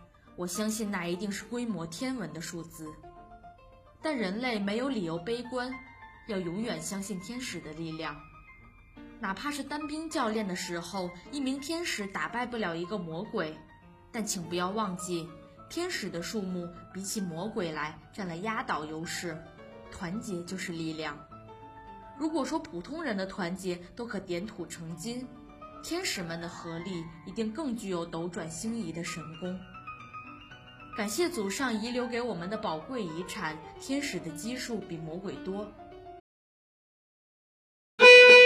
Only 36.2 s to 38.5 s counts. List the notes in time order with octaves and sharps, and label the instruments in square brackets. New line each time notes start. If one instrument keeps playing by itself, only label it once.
[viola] B4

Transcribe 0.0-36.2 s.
我相信那一定是规模天文的数字。但人类没有理由悲观，要永远相信天使的力量。哪怕是单兵教练的时候，一名天使打败不了一个魔鬼。但请不要忘记，天使的数目比起魔鬼来占了压倒优势。团结就是力量。如果说普通人的团结都可点土成金，天使们的合力一定更具有斗转星移的神功。感谢祖上遗留给我们的宝贵遗产，天使的基数比魔鬼多。